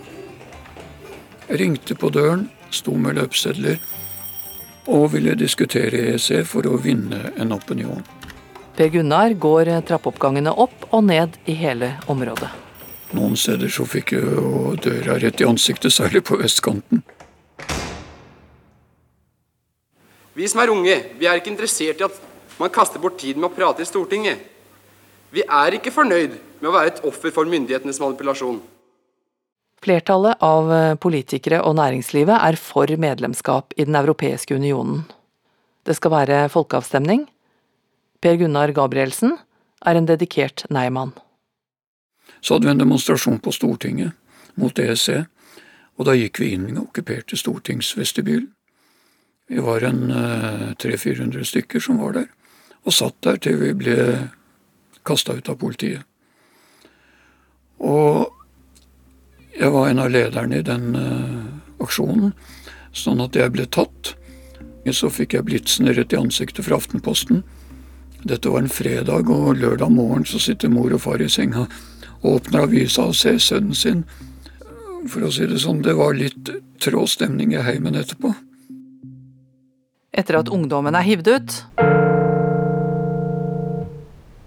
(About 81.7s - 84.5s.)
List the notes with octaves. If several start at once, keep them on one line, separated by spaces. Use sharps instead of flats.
D3 F3 A4 A#4 F5